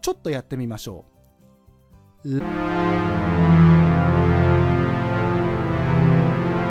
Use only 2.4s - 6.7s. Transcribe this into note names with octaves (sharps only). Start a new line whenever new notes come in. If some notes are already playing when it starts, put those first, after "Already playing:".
Already playing: G#2 F3
F4
F2 E3
G#4
F2 C3 F3 F4
F4
A2 F3 F4
E4
E2 C3 E3 E4
E4
A2 F3 E4